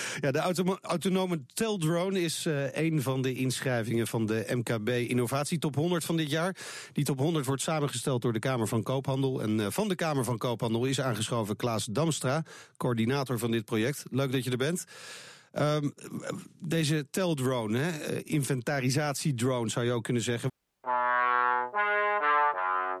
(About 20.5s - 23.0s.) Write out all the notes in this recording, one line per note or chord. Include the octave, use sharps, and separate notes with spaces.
B2
G#3
D3
F#2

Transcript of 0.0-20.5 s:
Ja, de autonome teldrone is eh, een van de inschrijvingen van de MKB Innovatie Top 100 van dit jaar. Die top 100 wordt samengesteld door de Kamer van Koophandel. En eh, van de Kamer van Koophandel is aangeschoven Klaas Damstra, coördinator van dit project. Leuk dat je er bent. Ehm, deze teldrone, hè, eh, inventarisatiedrone zou je ook kunnen zeggen.